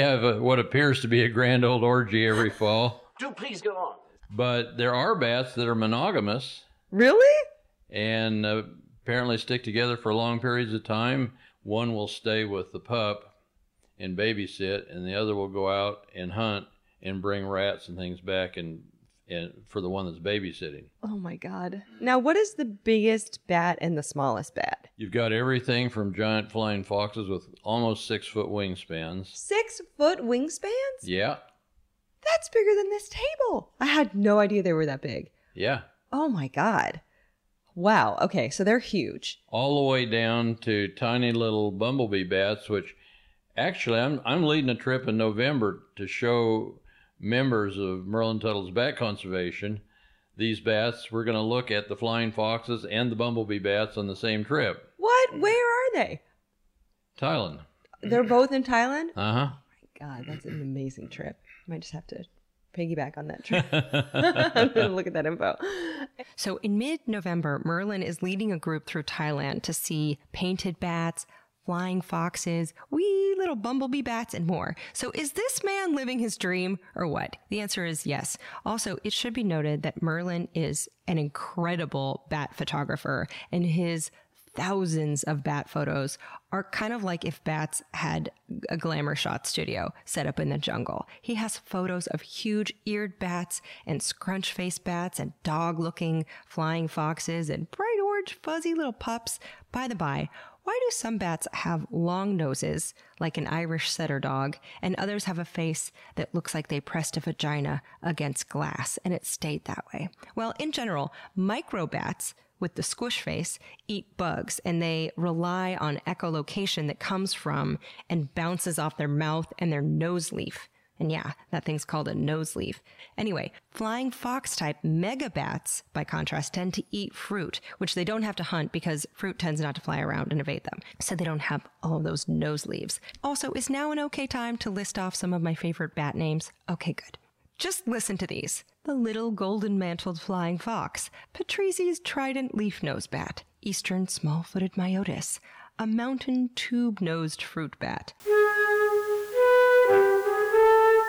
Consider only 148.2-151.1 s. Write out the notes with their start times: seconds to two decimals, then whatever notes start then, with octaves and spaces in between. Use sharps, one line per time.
148.27 G#4
149.33 B4
149.87 G4
150.23 G#4
150.51 A4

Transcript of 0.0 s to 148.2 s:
have a, what appears to be a grand old orgy every fall. Do please go on. But there are bats that are monogamous. really? and uh, apparently stick together for long periods of time. One will stay with the pup and babysit, and the other will go out and hunt and bring rats and things back and and for the one that's babysitting. Oh my God. Now, what is the biggest bat and the smallest bat? You've got everything from giant flying foxes with almost six foot wingspans. Six foot wingspans? Yeah, That's bigger than this table. I had no idea they were that big. yeah. Oh my God. Wow. Okay. So they're huge. all the way down to tiny little bumblebee bats, which actually I'm I'm leading a trip in November to show members of Merlin Tuttle's Bat Conservation, these bats We're going to look at the flying foxes and the bumblebee bats on the same trip. What? Where are they? Thailand. They're both in Thailand? Uh huh. Oh my God, that's an amazing trip. I Might just have to piggyback on that trip. I'm going to look at that info. So in mid November, Merlin is leading a group through Thailand to see painted bats, flying foxes, wee little bumblebee bats, and more. So is this man living his dream or what? The answer is yes. Also, it should be noted that Merlin is an incredible bat photographer and his thousands of bat photos are kind of like if bats had a glamour shot studio set up in the jungle. He has photos of huge eared bats and scrunch faced bats and dog looking flying foxes and bright orange fuzzy little pups. By the by, why do some bats have long noses, like an Irish setter dog, and others have a face that looks like they pressed a vagina against glass and it stayed that way? Well, in general, microbats with the squish face eat bugs and they rely on echolocation that comes from and bounces off their mouth and their nose leaf. And yeah, that thing's called a nose leaf. Anyway, flying fox type megabats, by contrast, tend to eat fruit, which they don't have to hunt because fruit tends not to fly around and evade them. So they don't have all of those nose leaves. Also, is now an okay time to list off some of my favorite bat names? Okay, good. Just listen to these. The little golden mantled flying fox, Patrizi's trident leaf nose bat, eastern small footed myotis, a mountain tube nosed fruit bat,